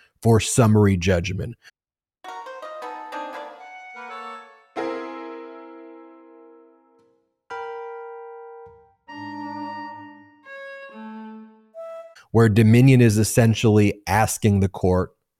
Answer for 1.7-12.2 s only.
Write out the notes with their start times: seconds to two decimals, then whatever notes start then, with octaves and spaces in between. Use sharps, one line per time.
2.24 F#4 A#4
2.46 C5
2.62 F4 D#5
2.82 B3 D#4 G#4 A4
3.12 C4 D4 D#4 G#4
3.33 D3 A#3 B4 D5
3.58 F#5
3.95 A#3 A#4 B4
4.10 A#3 A4 C#5
4.76 C4 E4 G#4 A#4
7.50 A#4 G5 B5 F6
9.09 G#2 D4 A#5
10.46 C#5
10.91 A3
11.75 E5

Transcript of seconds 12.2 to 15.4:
where Dominion is essentially asking the court,